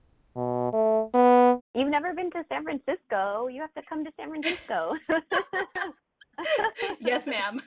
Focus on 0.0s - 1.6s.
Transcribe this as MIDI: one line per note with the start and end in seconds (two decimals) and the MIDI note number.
0.36 0.71 47
0.73 1.00 57
1.14 1.51 59